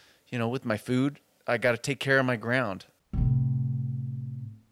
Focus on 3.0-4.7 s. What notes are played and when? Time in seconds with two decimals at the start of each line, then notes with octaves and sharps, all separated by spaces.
3.13 A2 C3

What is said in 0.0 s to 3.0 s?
you know with my food i got to take care of my ground.